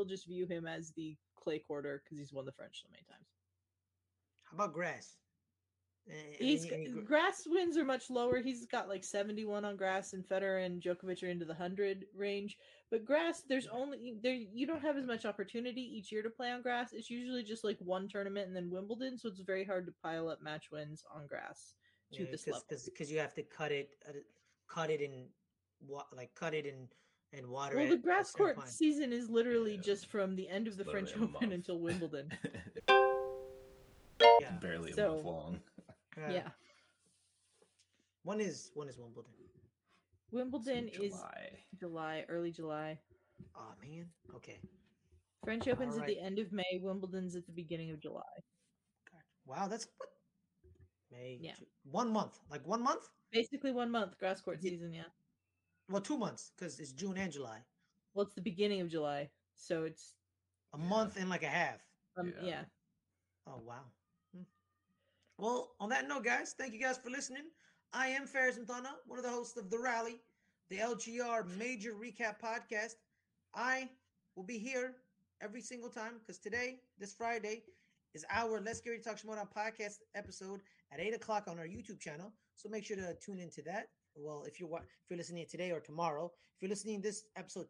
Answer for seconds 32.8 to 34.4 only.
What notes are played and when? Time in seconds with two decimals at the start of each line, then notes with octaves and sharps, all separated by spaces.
32.88 G4 C5 G5 C6 G6
34.20 A#4 D5 F5 A#5